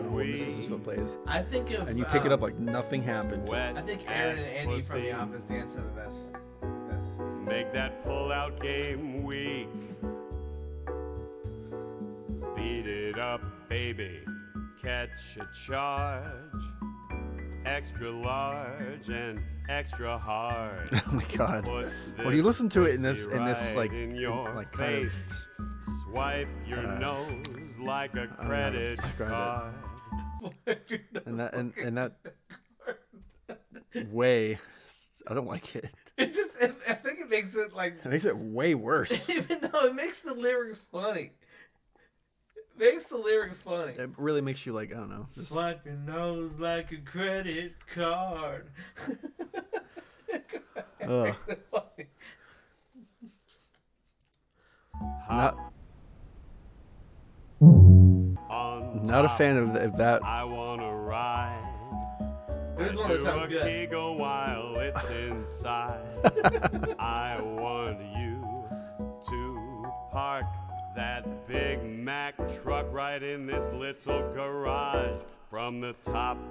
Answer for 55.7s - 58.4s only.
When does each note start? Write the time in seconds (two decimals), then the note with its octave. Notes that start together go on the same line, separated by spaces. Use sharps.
57.61 D3
57.66 F3
57.71 C3
57.76 F#2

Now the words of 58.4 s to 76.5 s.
on not a fan of, th- of that. I wanna ride. This and one sounds a good. giggle while it's inside. I want you to park that Big Mac truck right in this little garage. From the top,